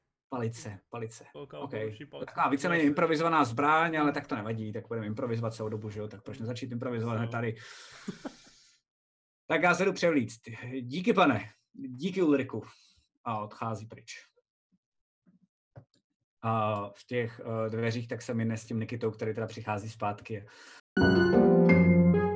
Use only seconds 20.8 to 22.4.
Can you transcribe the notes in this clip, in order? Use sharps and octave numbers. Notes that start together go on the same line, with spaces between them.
C#2 F#3 F#6
F4
F3 G3 A#3 B3
F#2 C7
G#4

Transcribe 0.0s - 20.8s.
Palice, palice. Velká okay. palice. Taková víceméně improvizovaná zbraň, ale tak to nevadí, tak budeme improvizovat celou dobu, že jo? Tak proč nezačít improvizovat hned tady? tak já se jdu převlíct. Díky, pane. Díky, Ulriku. A odchází pryč. A v těch uh, dveřích tak se minne s tím Nikitou, který teda přichází zpátky.